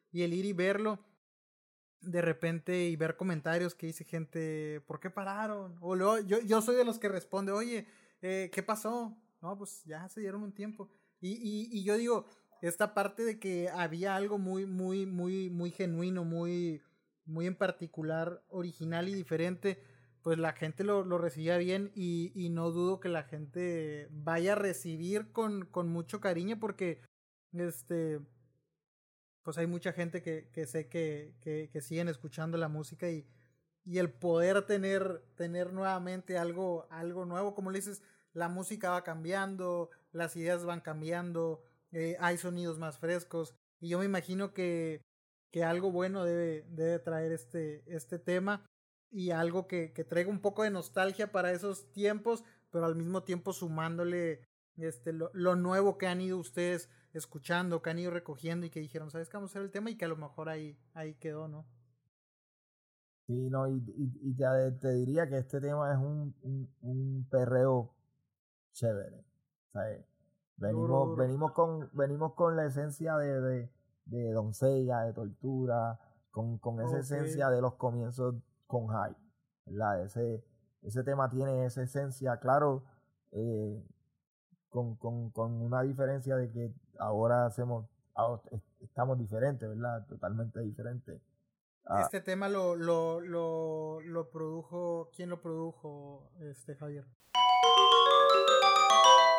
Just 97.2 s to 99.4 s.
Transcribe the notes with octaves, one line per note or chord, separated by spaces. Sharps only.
F#5 B5
F#5
A#4 C6
G4 C6
A#4 C#6
C#5 D6
C#5
G4 E6
C5 D#6
G5 D6
G5 D#6
E5 C#6
C5 B5
E5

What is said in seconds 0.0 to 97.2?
y el ir y verlo de repente y ver comentarios que dice gente, ¿por qué pararon? O luego, yo, yo soy de los que responde, oye, eh, ¿qué pasó? No, pues ya se dieron un tiempo. Y, y, y yo digo, esta parte de que había algo muy, muy, muy, muy genuino, muy, muy en particular, original y diferente, pues la gente lo, lo recibía bien y, y, no dudo que la gente vaya a recibir con, con mucho cariño porque este pues hay mucha gente que, que sé que, que, siguen escuchando la música y, y el poder tener, tener nuevamente algo, algo nuevo, como le dices, la música va cambiando, las ideas van cambiando, eh, hay sonidos más frescos y yo me imagino que, que algo bueno debe, debe traer este, este tema y algo que, que traiga un poco de nostalgia para esos tiempos, pero al mismo tiempo sumándole este, lo, lo nuevo que han ido ustedes escuchando, que han ido recogiendo y que dijeron, ¿sabes qué vamos a hacer el tema? Y que a lo mejor ahí, ahí quedó, ¿no? Sí, no, y, y, te, te, diría que este tema es un, un, un perreo chévere. ¿sabes? Venimos, venimos, con, venimos con la esencia de, de, de doncella, de tortura, con, con esa esencia de los comienzos con High. ¿verdad? Ese, ese tema tiene esa esencia, claro, eh, con, con, con una diferencia de que ahora hacemos, estamos diferentes, ¿verdad? Totalmente diferentes. Ah. este tema lo, lo, lo, lo, produjo, ¿quién lo produjo, este Javier?